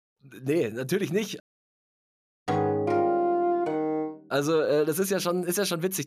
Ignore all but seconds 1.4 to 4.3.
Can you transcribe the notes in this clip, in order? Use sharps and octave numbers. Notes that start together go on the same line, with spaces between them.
G#2 D#3 B3 C#4
G3 F4 A#4
D#3 F#5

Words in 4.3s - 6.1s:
Also, äh, das ist ja schon, ist ja schon witzig.